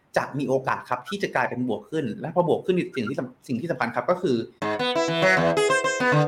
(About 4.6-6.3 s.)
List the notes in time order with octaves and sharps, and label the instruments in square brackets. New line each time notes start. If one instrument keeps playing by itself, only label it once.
[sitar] G#2
B3
E4
E3
F#3
E2
G#4
C5
C5
B3
D3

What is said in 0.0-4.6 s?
จะมีโอกาสครับที่จะกลายเป็นบวกขึ้น และพอบวกขึ้นสิ่งที่สิ่งที่สำคัญครับก็คือ